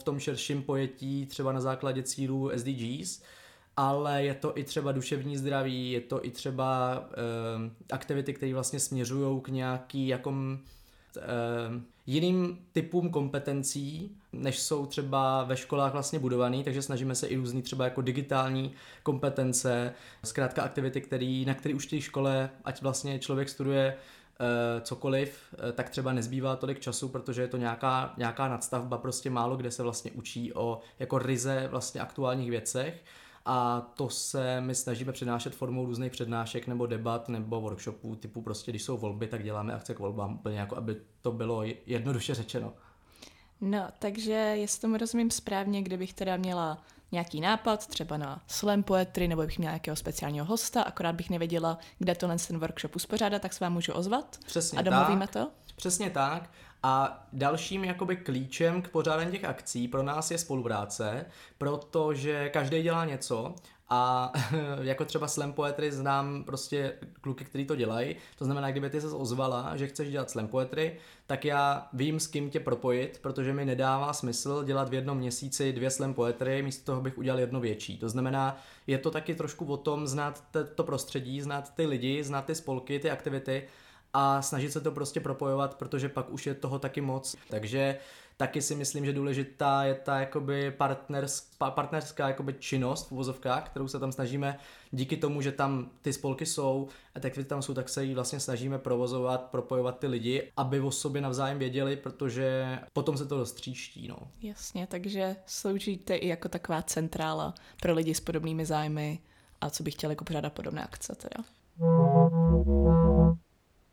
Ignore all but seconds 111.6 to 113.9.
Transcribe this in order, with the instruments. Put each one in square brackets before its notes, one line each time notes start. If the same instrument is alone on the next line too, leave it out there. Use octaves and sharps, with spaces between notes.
[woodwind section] E3
C#3
E3
E3
C#2
C#2
E3
C#2
E3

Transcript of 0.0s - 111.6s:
tom širším pojetí třeba na základě cílů SDGs ale je to i třeba duševní zdraví, je to i třeba uh, aktivity, které vlastně směřují k nějaký jako uh, jiným typům kompetencí, než jsou třeba ve školách vlastně budovaný, takže snažíme se i různý třeba jako digitální kompetence, zkrátka aktivity, který, na které už v té škole, ať vlastně člověk studuje uh, cokoliv, uh, tak třeba nezbývá tolik času, protože je to nějaká, nějaká nadstavba, prostě málo kde se vlastně učí o jako ryze vlastně aktuálních věcech a to se my snažíme přinášet formou různých přednášek nebo debat nebo workshopů typu prostě, když jsou volby, tak děláme akce k volbám úplně jako, aby to bylo jednoduše řečeno. No, takže jestli tomu rozumím správně, kdybych teda měla nějaký nápad, třeba na slam poetry, nebo bych měla nějakého speciálního hosta, akorát bych nevěděla, kde to ten workshop uspořádat, tak se vám můžu ozvat Přesně a domluvíme tak. to? Přesně tak. A dalším jakoby klíčem k pořádání těch akcí pro nás je spolupráce, protože každý dělá něco a jako třeba slam poetry znám prostě kluky, kteří to dělají. To znamená, kdyby ty se ozvala, že chceš dělat slam poetry, tak já vím, s kým tě propojit, protože mi nedává smysl dělat v jednom měsíci dvě slam poetry, místo toho bych udělal jedno větší. To znamená, je to taky trošku o tom znát to prostředí, znát ty lidi, znát ty spolky, ty aktivity a snažit se to prostě propojovat, protože pak už je toho taky moc. Takže taky si myslím, že důležitá je ta jakoby partners, partnerská jakoby činnost v uvozovkách, kterou se tam snažíme díky tomu, že tam ty spolky jsou a tak tam jsou, tak se jí vlastně snažíme provozovat, propojovat ty lidi, aby o sobě navzájem věděli, protože potom se to dostříští. No. Jasně, takže sloužíte i jako taková centrála pro lidi s podobnými zájmy a co by chtěli jako pořádat podobné akce teda.